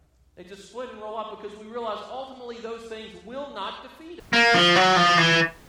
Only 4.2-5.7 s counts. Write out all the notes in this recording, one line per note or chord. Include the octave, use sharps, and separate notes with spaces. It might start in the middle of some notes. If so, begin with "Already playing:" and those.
A#3
F3
F#3
F3
E3